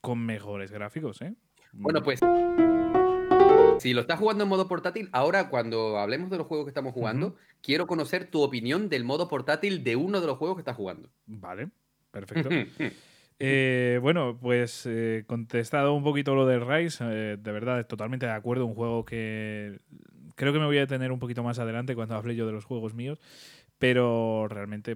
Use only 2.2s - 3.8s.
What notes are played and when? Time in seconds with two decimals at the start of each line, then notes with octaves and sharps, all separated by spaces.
2.22 F4
2.58 E4
2.94 F#4
3.31 F#4
3.40 G4
3.49 A4
3.58 A#4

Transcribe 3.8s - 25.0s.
si lo estás jugando en modo portátil, ahora cuando hablemos de los juegos que estamos jugando, quiero conocer tu opinión del modo portátil de uno de los juegos que estás jugando. Vale, perfecto. Eh, bueno, pues eh, contestado un poquito lo del Rise, eh, de verdad, totalmente de acuerdo, un juego que creo que me voy a detener un poquito más adelante cuando hable yo de los juegos míos, pero realmente